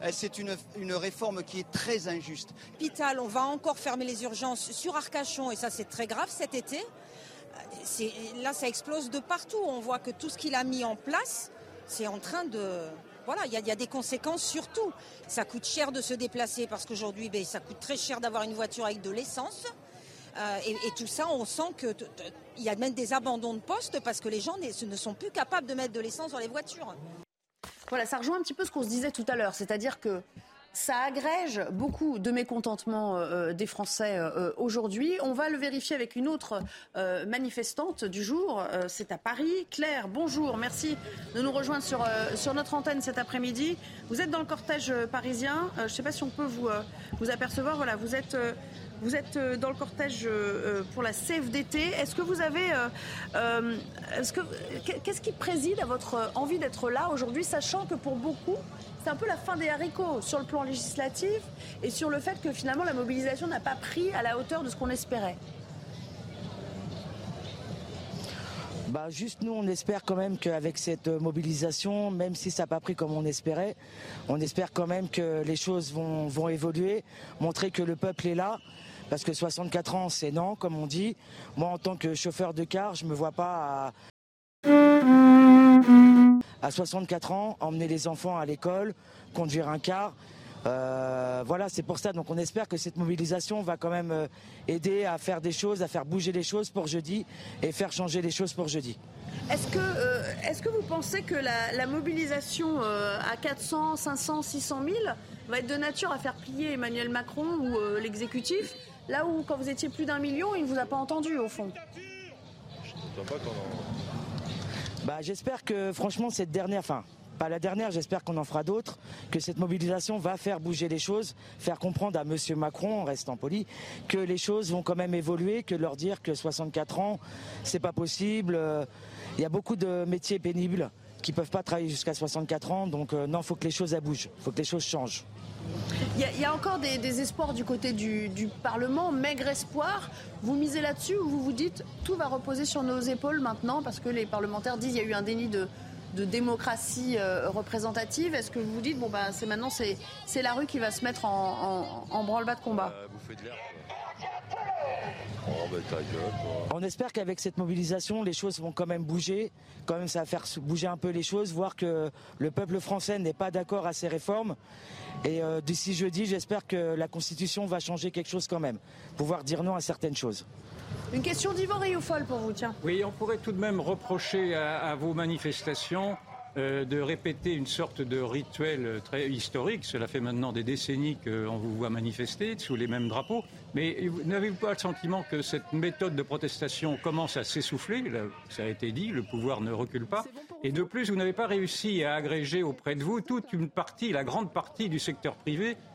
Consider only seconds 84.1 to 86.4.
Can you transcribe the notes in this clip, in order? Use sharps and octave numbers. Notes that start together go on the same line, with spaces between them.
D4
C4
B3